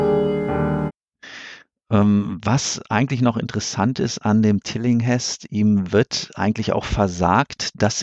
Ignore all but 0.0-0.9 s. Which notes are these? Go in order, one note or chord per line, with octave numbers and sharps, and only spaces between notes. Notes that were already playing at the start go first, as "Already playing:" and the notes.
Already playing: D#2 D3 G3 G#4
D#2 D3 G3